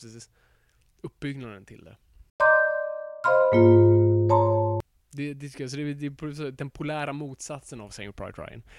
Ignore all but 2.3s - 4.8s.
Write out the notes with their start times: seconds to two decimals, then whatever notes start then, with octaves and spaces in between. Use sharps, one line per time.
2.40 D5 D#5 A#5 C6 D6 G6
3.24 C5 D#5 F5 B5 C6 F6
3.52 G#2 A#3 F4
4.29 C#5 A5 A#5 C6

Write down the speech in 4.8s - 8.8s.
Det, det, så det, är- det är den polära motsatsen av Saving Private Ryan.